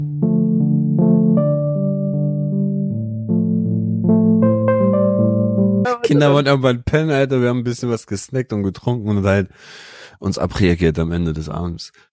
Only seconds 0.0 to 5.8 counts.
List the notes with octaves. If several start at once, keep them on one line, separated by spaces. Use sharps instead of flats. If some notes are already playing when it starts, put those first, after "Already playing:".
Already playing: D3
F3 A3
D3
F3 A3
D3 D5
G3
D3
G3
A2
F3 A3
A2
F3 A3
A2 C5
C5
G3
D5
A2
G3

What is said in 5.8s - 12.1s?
Kinder wollen irgendwann pennen, Alter, wir haben ein bisschen was gesnackt und getrunken und halt uns abreagiert am Ende des Abends.